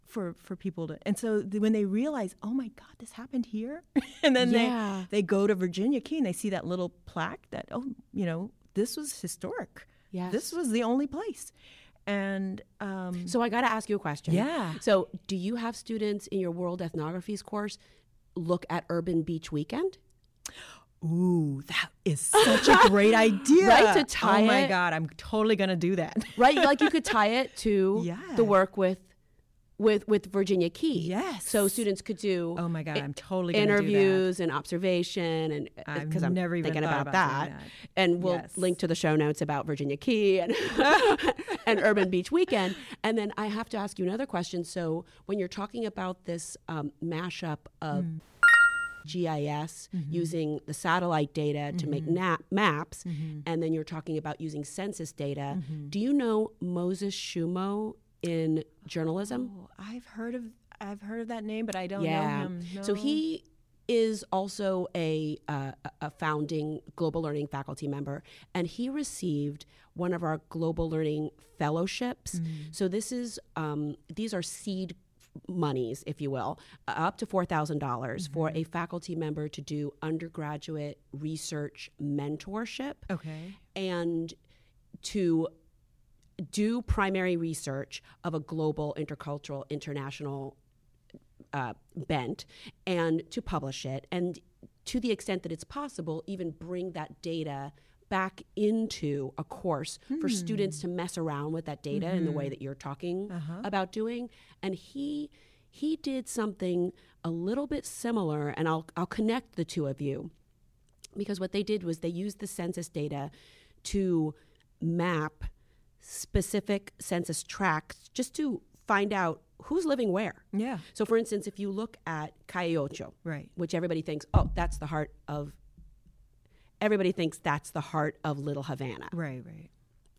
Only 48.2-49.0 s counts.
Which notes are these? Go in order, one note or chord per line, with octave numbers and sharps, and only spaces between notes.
F6
A#6
F6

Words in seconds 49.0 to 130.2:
GIS Mm-hmm. using the satellite data to make na- maps, and then you're talking about using census data, Mm-hmm. do you know Moses Shumow in journalism? Oh, I've heard of I've heard of that name, but I don't yeah. know him. So he is also a, uh, a founding global learning faculty member, and he received one of our global learning fellowships. Mm. So this is um, these are seed monies, if you will, uh, up to four thousand dollars for Mm-hmm. a faculty member to do undergraduate research mentorship Okay. and to do primary research of a global, intercultural, international uh, bent and to publish it. And to the extent that it's possible, even bring that data back into a course for hmm. students to mess around with that data in the way mm-hmm. that you're talking uh-huh. about doing. And he he did something a little bit similar, and I'll I'll connect the two of you because what they did was they used the census data to map specific census tracts just to find out who's living where. Yeah. So, for instance, if you look at Calle Ocho, Right. which everybody thinks, oh, that's the heart of. Everybody thinks that's the heart of Little Havana. Right, right.